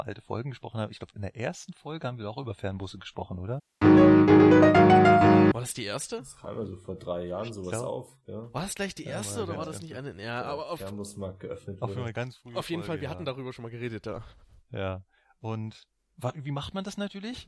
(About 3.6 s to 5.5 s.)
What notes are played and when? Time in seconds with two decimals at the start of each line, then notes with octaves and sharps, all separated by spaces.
3.81 G#2 D#3 F#3
3.97 C#5
4.28 G#2 D#3 F#3 G#4
4.40 G#4
4.51 B4
4.62 D#5
4.74 G#2 D#3 F#3 F5
4.90 F#5
5.05 F5
5.21 G#2 D#3 F#3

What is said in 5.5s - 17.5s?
War das die erste? Das kam also vor drei Jahren sowas Ja. auf, ja. War das gleich die Ja, erste war oder war das nicht eine? Ja, aber auf, Der Fernbusmarkt geöffnet Auf jeden Fall ganz früh. auf jeden Fall, wir ja. hatten darüber schon mal geredet da. Ja. Und wie macht man das natürlich?